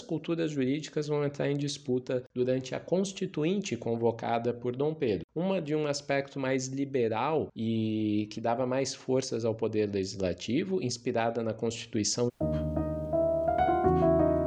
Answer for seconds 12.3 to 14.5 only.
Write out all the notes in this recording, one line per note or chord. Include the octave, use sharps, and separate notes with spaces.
D#2 D3 D#4 D#5
D#4 D#5
E4 E5
F5
F#5
F4 F5
E2 C#3 E3 F#4 F#5
E4 E5
D#4 D#5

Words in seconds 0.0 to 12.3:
culturas jurídicas vão entrar em disputa durante a Constituinte convocada por Dom Pedro. Uma de um aspecto mais liberal e que dava mais forças ao poder legislativo, inspirada na Constituição